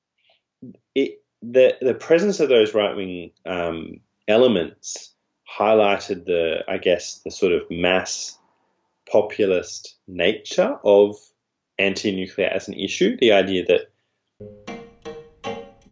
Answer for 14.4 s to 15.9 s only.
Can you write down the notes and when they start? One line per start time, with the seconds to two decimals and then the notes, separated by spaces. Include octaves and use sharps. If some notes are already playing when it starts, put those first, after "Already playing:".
Already playing: G#2
14.68 D#3 A#3
15.06 D#3
15.44 A#3 C#4 G4 C#5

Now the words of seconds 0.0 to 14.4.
it the the presence of those right wing um, elements highlighted the, I guess, the sort of mass populist nature of anti-nuclear as an issue. The idea that